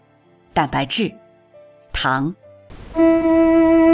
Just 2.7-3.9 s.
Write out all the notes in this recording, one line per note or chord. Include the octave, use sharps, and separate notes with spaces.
E4
E4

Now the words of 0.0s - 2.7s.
蛋白质、糖、